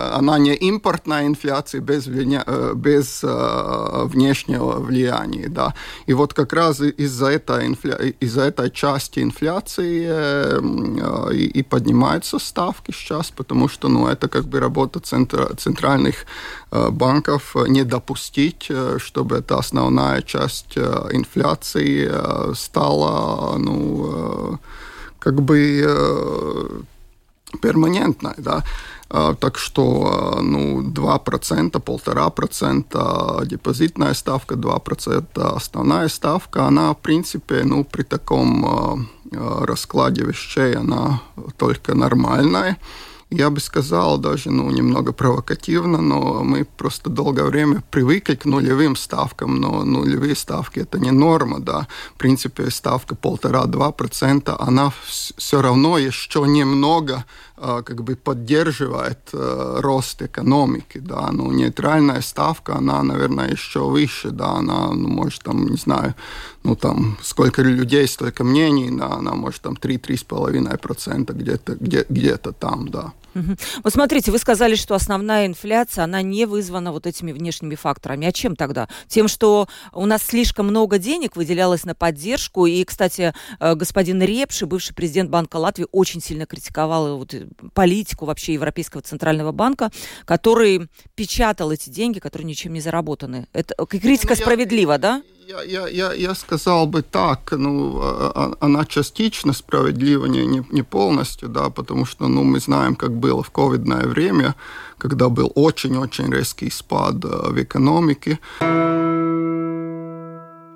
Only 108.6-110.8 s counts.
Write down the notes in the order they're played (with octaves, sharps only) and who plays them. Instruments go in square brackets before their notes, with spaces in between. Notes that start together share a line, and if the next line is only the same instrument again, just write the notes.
[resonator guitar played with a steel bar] E3 [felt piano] E4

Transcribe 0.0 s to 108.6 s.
она не импортная инфляция, без, влия, э, без э, внешнего влияния. Да. И вот как раз из-за этой, инфля... из этой части инфляции э, и, и поднимаются ставки сейчас, потому что ну, это как бы работа центра... центральных банков не допустить, чтобы эта основная часть инфляции стала ну, как бы перманентная, да. А, так что а, ну, 2%, 1,5% депозитная ставка, 2% основная ставка, она, в принципе, ну, при таком а, раскладе вещей, она только нормальная я бы сказал, даже ну, немного провокативно, но мы просто долгое время привыкли к нулевым ставкам, но нулевые ставки это не норма, да. В принципе, ставка полтора-два процента, она все равно еще немного как бы поддерживает э, рост экономики, да, ну, нейтральная ставка, она, наверное, еще выше, да, она, ну, может, там, не знаю, ну, там, сколько людей, столько мнений, да, она может, там, 3-3,5% где-то где, где там, да. Вот смотрите, вы сказали, что основная инфляция, она не вызвана вот этими внешними факторами. А чем тогда? Тем, что у нас слишком много денег выделялось на поддержку. И, кстати, э, господин Репши, бывший президент Банка Латвии, очень сильно критиковал вот политику вообще Европейского центрального банка, который печатал эти деньги, которые ничем не заработаны. Это критика ну, справедлива, я, да? Я, я, я, я сказал бы так, ну, а, а, она частично справедлива, не, не, не полностью, да, потому что, ну, мы знаем, как было в ковидное время, когда был очень-очень резкий спад э, в экономике,